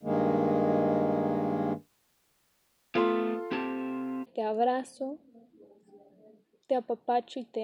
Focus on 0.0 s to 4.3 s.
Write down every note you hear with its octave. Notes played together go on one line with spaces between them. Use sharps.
G2 D#3 G#3 A#3
A3 B3 F4 A4 C6
C4 G4 A5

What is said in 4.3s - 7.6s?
te abrazo te apapacho y te